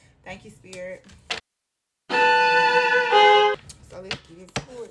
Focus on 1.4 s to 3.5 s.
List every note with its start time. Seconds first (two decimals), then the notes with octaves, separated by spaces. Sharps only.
2.10 B4 A5
3.12 G#4 C5